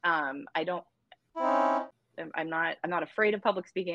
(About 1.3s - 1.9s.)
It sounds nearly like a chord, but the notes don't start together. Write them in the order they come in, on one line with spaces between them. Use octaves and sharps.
E4 C4 D#4 C#4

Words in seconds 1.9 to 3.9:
I'm not, I'm not afraid of public speaking.